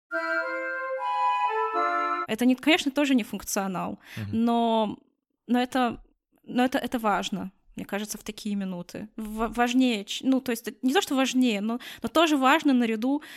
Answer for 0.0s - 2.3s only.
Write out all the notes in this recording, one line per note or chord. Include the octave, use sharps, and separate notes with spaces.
E4 F6 G6
C5
G#5 B5
A4 A5
D4 F4 E6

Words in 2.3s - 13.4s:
Это, не, конечно, тоже не функционал, uh-huh. но, но, это, но это, это важно мне кажется, в такие минуты. В важнее, ну, то есть не то, что важнее, но, но тоже важно наряду